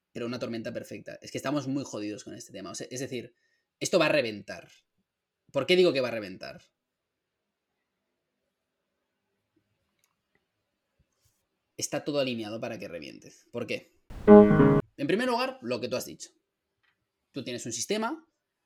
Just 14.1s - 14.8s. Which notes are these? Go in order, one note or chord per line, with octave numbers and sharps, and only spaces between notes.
G#2 G#3
D#3
C#3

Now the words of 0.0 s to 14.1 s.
Pero una tormenta perfecta. Es que estamos muy jodidos con este tema. es decir, esto va a reventar. ¿Por qué digo que va a reventar? Está todo alineado para que revientes. ¿Por qué?